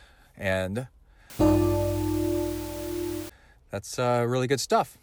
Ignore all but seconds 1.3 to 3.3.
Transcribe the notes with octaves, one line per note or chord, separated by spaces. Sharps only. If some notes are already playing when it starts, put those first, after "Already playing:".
A1 G2 D#4 F4 D5 A5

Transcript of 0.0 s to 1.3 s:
And